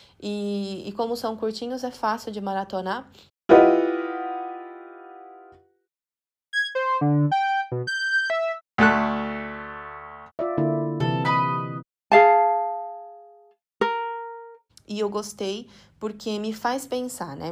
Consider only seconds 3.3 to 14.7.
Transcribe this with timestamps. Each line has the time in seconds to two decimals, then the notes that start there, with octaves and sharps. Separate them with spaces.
3.49 E4 F4 G4 B4 D#5 F#5
6.53 G#6
6.75 C5
7.01 D3
7.32 G5
7.72 B2
7.87 G6
8.30 E5
8.78 D2 A3 A4 F#6
10.39 F4 D5 E5
10.58 D3 A#3 E4
11.00 C3 E3 A4
11.25 B4 D#5 B5
12.12 G#4 F5 A5
13.81 A#4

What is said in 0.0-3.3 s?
E, e como são curtinhos, é fácil de maratonar